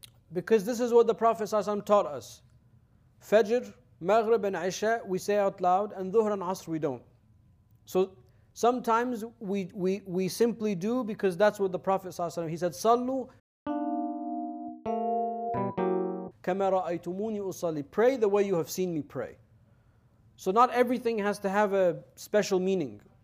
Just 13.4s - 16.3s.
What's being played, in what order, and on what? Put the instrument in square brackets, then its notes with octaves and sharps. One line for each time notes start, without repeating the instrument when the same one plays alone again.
[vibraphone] B3 D#4 F5 [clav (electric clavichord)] D4
[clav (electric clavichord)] A3 [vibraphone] G4 A#4 F5
[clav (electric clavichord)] B2 G3 [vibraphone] B5
[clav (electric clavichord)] F#3 A#3 G4 [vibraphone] E4 F#4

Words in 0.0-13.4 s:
Because this is what the Prophet ﷺ taught us. Fajr, Maghrib, and Isha we say out loud, and Dhuhr and Asr we don't. So sometimes we, we, we simply do because that's what the Prophet ﷺ, he said, Sallu